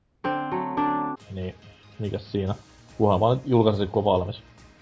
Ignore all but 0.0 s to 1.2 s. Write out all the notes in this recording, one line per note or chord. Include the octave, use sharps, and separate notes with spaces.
D3 C4
F#3 A3
D3 D4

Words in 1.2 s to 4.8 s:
niin mikäs siinä? Kunhan vaan julkaisi kun valmis.